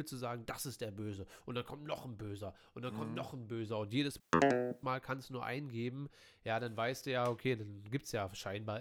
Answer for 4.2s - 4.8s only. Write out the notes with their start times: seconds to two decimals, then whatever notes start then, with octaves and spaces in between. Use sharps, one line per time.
4.33 E2
4.42 C#3
4.50 B2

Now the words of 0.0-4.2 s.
zu sagen, das ist der Böse und dann kommt noch ein Böser und dann kommt noch ein Böser und jedes